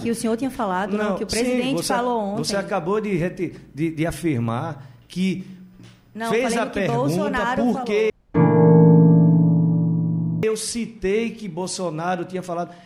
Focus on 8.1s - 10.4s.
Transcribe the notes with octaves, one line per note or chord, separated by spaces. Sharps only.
A#2 C#3 E3 A3 A#3 D4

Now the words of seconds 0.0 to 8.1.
Que o senhor tinha falado, não, Não, que o sim, presidente você- falou ontem. Você acabou de, de, de afirmar que Não, fez a que pergunta Bolsonaro porque falou.